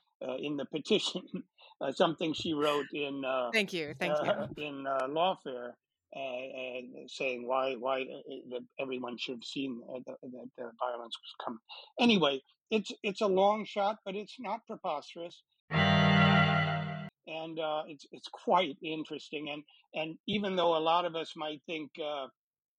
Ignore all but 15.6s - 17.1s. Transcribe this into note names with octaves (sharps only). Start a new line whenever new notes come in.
G2 D#3 E5 F5 G5 F#6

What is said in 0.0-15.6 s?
uh, in the petition, uh, something she wrote in. Uh, thank you, thank uh, you. in lawfare, uh, saying why why uh, everyone should have seen that the violence was coming. Anyway, it's it's a long shot, but it's not preposterous,